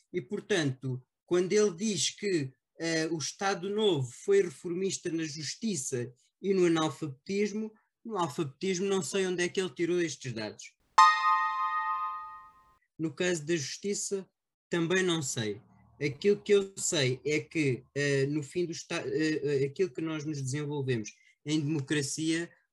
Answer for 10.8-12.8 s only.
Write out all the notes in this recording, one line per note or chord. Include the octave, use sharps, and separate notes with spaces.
A5 C6 D#6 A#6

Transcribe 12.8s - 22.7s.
No caso da justiça, também não sei. Aquilo que eu sei é que, eh, no fim do Estado, aquilo que nós nos desenvolvemos em democracia